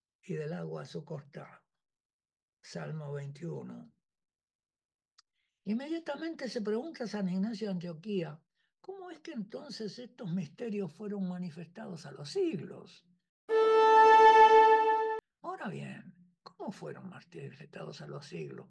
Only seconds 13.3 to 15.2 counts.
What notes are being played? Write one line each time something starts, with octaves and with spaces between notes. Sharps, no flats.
A4 A5